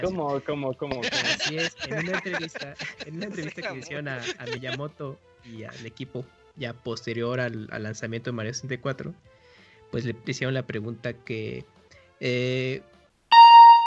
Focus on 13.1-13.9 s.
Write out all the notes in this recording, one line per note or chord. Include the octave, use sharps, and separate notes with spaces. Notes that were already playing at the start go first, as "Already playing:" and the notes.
A#5